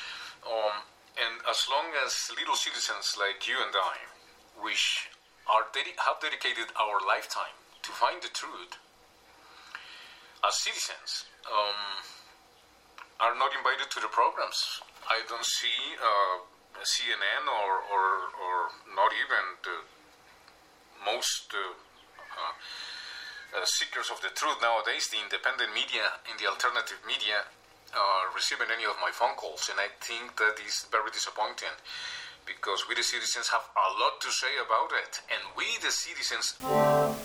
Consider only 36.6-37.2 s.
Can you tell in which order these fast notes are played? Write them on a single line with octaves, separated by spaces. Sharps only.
C4 D3 G4 A3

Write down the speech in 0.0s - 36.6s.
Um, and as long as little citizens like you and I, which are dedi- have dedicated our lifetime to find the truth, as citizens, um, are not invited to the programs. I don't see uh, CNN or, or, or not even the most uh, uh, uh, seekers of the truth nowadays, the independent media and the alternative media, uh, receiving any of my phone calls, and I think that is very disappointing because we the citizens have a lot to say about it, and we the citizens